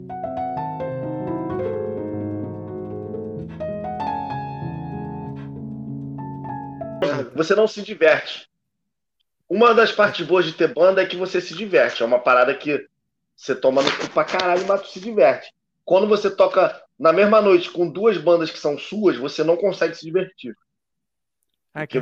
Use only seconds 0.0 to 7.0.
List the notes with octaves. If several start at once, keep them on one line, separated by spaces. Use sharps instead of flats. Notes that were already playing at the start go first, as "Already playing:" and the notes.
Already playing: C3 F#3
F#5
C4 E5
F#5
D#3 A5
C5
C3
D#4
F#3
E4
G#2 F#4
C5
A4
G#4
A3
D#4
G#2
D#4
E3 D#4
F#4
G#2
F#4
G#4
A3
A4
E2
D#5
G#3
F#5
C#4 A5
G#5
C#3 G#5
E2
G#3
C#3
A3
C#3
F#3 A5
A5
C#3 G#5
A3 E5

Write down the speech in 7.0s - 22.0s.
pergunta. você não se diverte. Uma das partes boas de ter banda é que você se diverte. É uma parada que você toma no cu pra caralho, mas tu se diverte. Quando você toca na mesma noite com duas bandas que são suas, você não consegue se divertir. Ah, é Porque